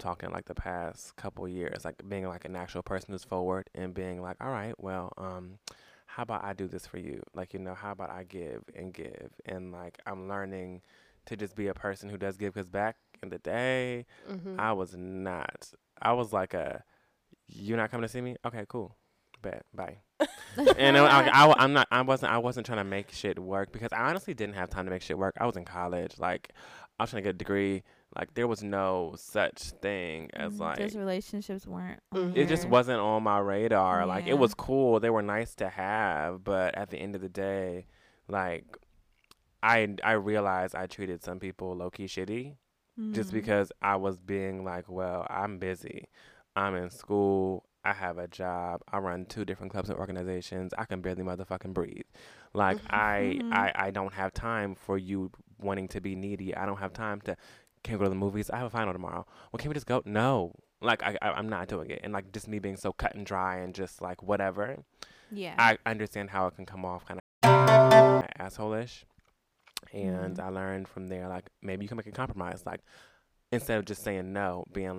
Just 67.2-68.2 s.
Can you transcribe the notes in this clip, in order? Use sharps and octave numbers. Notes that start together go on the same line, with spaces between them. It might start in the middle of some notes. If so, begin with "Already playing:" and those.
C3 G3 A#3
A3
A3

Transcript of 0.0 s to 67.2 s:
talking like the past couple years, like being like an actual person who's forward and being like, all right, well, um, how about I do this for you? Like, you know, how about I give and give? And like, I'm learning to just be a person who does give because back in the day, Mm-hmm. I was not. I was like a, you're not coming to see me? Okay, cool. Bet. Bye. and I, I, I, am not. I wasn't. I wasn't trying to make shit work because I honestly didn't have time to make shit work. I was in college. Like, I was trying to get a degree. Like, there was no such thing as Mm, like. just relationships weren't. Mhm. It just wasn't on my radar. Like, it was cool. They were nice to have, but at the end of the day, like, I I realized I treated some people low key shitty just Mhm. because I was being like, well, I'm busy. I'm in school. I have a job. I run two different clubs and organizations. I can barely motherfucking breathe. Like I, Mhm. I, I don't have time for you wanting to be needy. I don't have time to. can't go to the movies? I have a final tomorrow. Well, can we just go? No. Like I, I, I'm not doing it. And like just me being so cut and dry and just like whatever. Yeah. I understand how it can come off kind